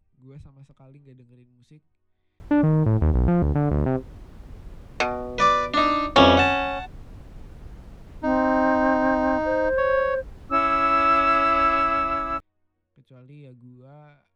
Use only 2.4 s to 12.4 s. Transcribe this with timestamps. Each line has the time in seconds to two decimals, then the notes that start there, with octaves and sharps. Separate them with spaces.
2.51 D4
2.63 D#3
2.86 A2
3.01 D#2
3.14 B1
3.28 F3
3.42 D2
3.55 D3
3.71 D2
3.86 C3
5.00 B2
5.38 B4 D5 D6
5.74 D4 D#4
6.16 F2 E3 G3 C#4
6.37 F#5 A5
8.23 C4 D#4
9.45 C5
9.77 C#5
10.50 C#4 E4 D6 E6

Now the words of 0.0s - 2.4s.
Gue sama sekali nggak dengerin musik.